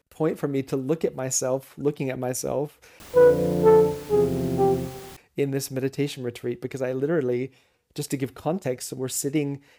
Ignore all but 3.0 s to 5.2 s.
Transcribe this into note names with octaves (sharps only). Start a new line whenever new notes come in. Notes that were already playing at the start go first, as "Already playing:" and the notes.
F2 D3 F3 B4
A4
E2 C3 F3 G#4
G4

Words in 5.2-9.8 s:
in this meditation retreat, because I literally, just to give context, we're sitting